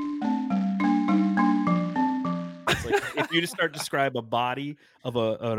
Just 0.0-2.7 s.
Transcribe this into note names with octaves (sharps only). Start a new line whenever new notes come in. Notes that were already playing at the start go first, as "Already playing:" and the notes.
Already playing: D4
A3 C4
G3
A#3 D4
G3 D#4
A#3 D4
F3
C4
F3